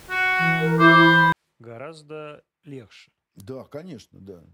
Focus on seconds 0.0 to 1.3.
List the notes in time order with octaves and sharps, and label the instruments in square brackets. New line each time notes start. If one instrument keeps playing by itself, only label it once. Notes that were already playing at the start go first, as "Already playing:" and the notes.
[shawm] F#4
[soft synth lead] E3
[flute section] A#4
[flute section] E4 D6 [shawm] C5
[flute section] B5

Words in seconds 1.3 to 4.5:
гораздо легче. Да, конечно, да.